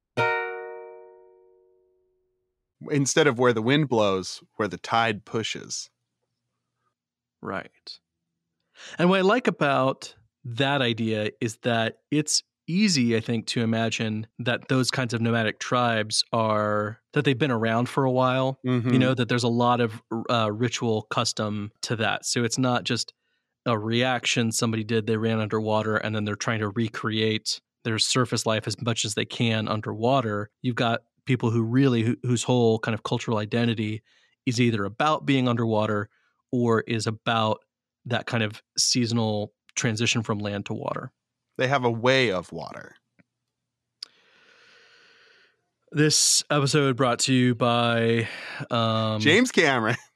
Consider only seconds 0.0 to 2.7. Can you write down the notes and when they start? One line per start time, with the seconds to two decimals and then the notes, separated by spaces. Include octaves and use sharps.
0.17 F#4 A#4 D#5 F#5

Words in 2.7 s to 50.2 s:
Instead of where the wind blows, where the tide pushes. Right. And what I like about that idea is that it's easy, I think, to imagine that those kinds of nomadic tribes are that they've been around for a while. Mhm. You know, that there's a lot of uh, ritual custom to that. So it's not just a reaction somebody did, they ran underwater, and then they're trying to recreate their surface life as much as they can underwater. You've got people who really, who, whose whole kind of cultural identity is either about being underwater or is about that kind of seasonal transition from land to water. they have a way of water. This episode brought to you by um, James Cameron.